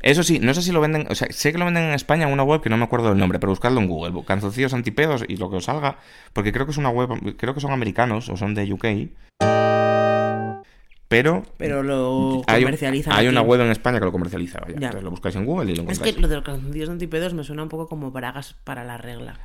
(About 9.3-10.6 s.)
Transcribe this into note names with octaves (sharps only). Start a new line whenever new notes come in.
A2 G4 D5 D#5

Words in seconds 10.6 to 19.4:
pero Pero lo comercializan. hay una web en España que lo comercializa, vaya. Ya. Entonces lo buscáis en Google y lo Es encontráis. que lo de los calzoncillos antipedos me suena un poco como bragas para la regla.